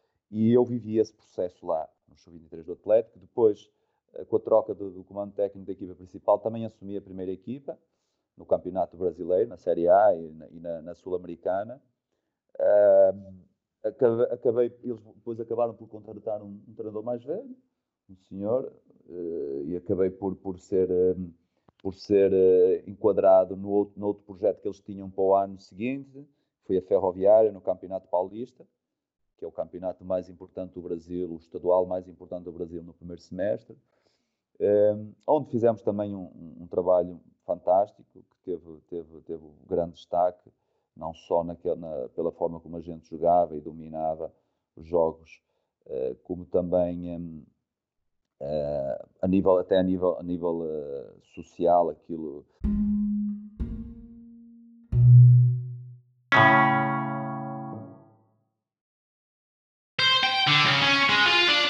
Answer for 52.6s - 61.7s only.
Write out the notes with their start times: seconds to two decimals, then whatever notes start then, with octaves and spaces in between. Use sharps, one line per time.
52.64 G#3
53.60 A#3
54.92 B2
56.32 A2 C#3 C#4
59.99 C5
60.23 G5
60.47 D3
60.65 C#3
60.82 C#4
61.09 G#3
61.25 F4
61.48 D4